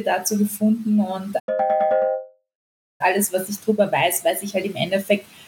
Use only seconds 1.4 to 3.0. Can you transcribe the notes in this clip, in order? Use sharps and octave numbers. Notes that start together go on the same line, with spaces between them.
C5 D#5
D#5 G5
D#5 G5
D#5 G5
C5 D#5
C5